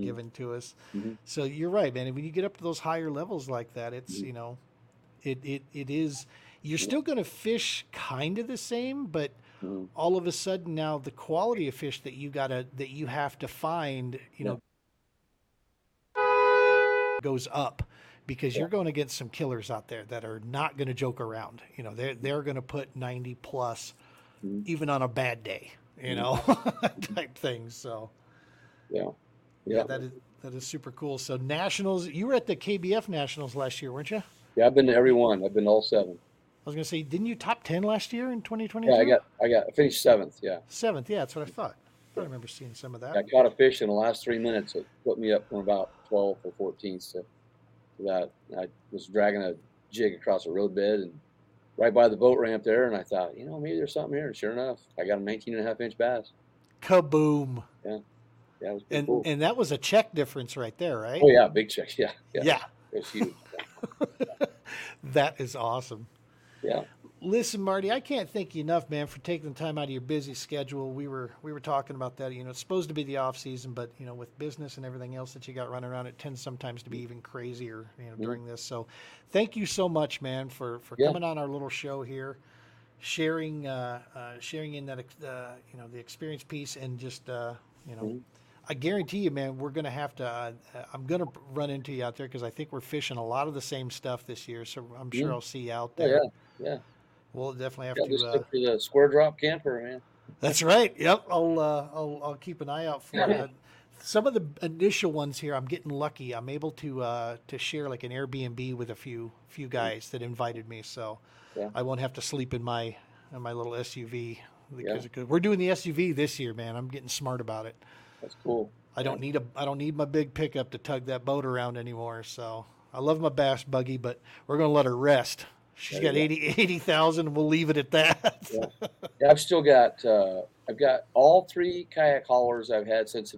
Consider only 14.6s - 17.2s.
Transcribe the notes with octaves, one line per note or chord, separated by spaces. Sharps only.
G#4 B4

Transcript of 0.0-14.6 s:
given to us. Mhm. So you're right, man. When you get up to those higher levels like that, it's, Mhm. you know, it, it, it is, you're still going to fish kind of the same, but Mhm. all of a sudden now the quality of fish that you gotta, that you have to find, you know, Yeah.